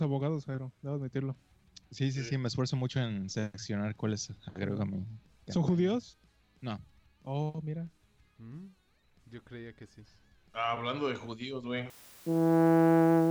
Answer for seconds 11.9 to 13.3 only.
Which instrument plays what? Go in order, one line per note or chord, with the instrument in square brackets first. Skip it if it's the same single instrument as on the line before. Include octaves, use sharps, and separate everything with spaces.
[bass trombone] E3